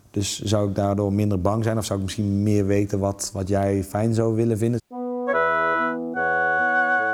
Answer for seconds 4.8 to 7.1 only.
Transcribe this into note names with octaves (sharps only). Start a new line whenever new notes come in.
B3
C#5
E2 B4 E5
E3 B3
E2 C#5 F#5
E3 B3
A2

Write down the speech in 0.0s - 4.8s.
Dus zou ik daardoor minder bang zijn of zou ik misschien meer weten wat, wat jij fijn zou willen vinden?